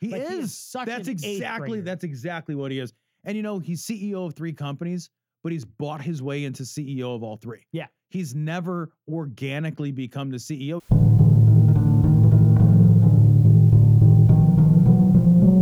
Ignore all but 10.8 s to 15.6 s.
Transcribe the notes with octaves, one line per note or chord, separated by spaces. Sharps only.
A2 D3 E3
A2 D3 E3
A2 D#3
D#3
A2 D3
A2 D#3
E3
A2 D#3
A2 D#3 F3
A2
D3 E3
A2
A2 D#3
A2 D3
A2 D#3
B2 D#3 F3
B2 D#3 F3
B2 E3 F#3
B2 F3 G3
B2 F#3 G#3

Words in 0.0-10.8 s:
He Like, is. such that's an eighth exactly that's exactly what he is. And you know, he's CEO of three companies, but he's bought his way into CEO of all three. Yeah. He's never organically become the CEO.